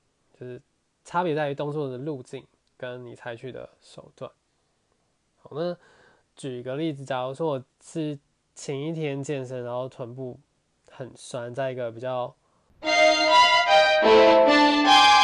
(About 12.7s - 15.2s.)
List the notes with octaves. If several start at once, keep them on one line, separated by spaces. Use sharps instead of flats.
D#4 F5 C7
F5 B5
D#5 G5
A3 E4 C5
D4 D5 A5
G5 G#5 C6 D6 G6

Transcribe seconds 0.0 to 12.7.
就是差别在于动作的路径跟你采取的手段。好，那举一个例子，假如说我是前一天健身，然后臀部。很酸，在一个比较